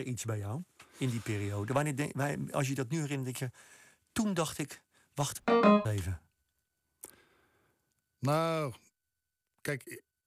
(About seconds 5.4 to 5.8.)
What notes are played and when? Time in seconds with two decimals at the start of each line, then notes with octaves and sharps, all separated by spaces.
5.48 A#3
5.63 G#3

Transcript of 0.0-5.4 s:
iets bij jou in die periode? Wanneer denk, als je dat nu herinnert, denk je... Toen dacht ik, wacht